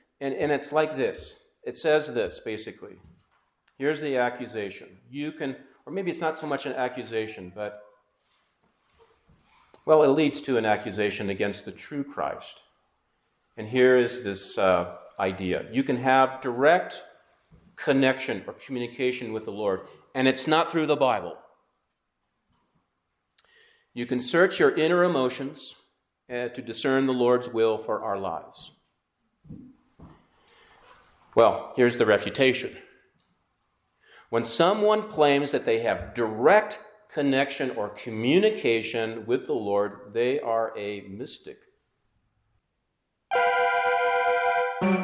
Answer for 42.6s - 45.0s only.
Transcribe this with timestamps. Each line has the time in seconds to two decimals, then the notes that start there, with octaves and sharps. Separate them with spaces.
43.31 B4 F5 G5
44.81 F#3 G3 D7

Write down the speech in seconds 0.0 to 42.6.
and, and it's like this it says this basically. Here's the accusation. You can, or maybe it's not so much an accusation, but, well, it leads to an accusation against the true Christ. And here is this uh, idea you can have direct connection or communication with the Lord, and it's not through the Bible. You can search your inner emotions uh, to discern the Lord's will for our lives. Well, here's the refutation. When someone claims that they have direct connection or communication with the Lord, they are a mystic.